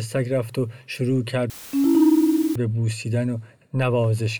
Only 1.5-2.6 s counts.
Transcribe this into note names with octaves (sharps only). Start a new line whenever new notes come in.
C#4
E4
D#4